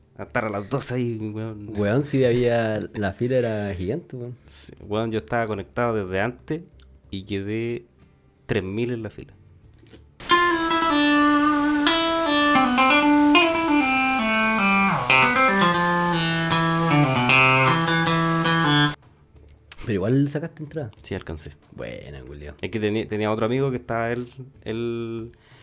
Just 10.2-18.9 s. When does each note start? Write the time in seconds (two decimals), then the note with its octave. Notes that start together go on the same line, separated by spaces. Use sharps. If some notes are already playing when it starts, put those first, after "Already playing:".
10.31 F4
10.51 E4
10.71 E4
10.82 E4
10.90 D4
11.87 E4
12.26 D4
12.55 C4
12.64 B3
12.78 C4
12.90 D4
13.03 D4
13.35 F4
13.42 E4
13.55 E4
13.68 D4
13.80 C4
14.19 A3
14.58 G3
14.97 B2
15.09 C3
15.22 B3
15.36 C4
15.48 G3
15.61 F3
15.74 F3
16.12 E3
16.52 E3
16.91 D3
17.03 C3
17.16 B2
17.29 C3
17.67 E3
17.88 E3
18.07 E3
18.45 E3
18.64 D3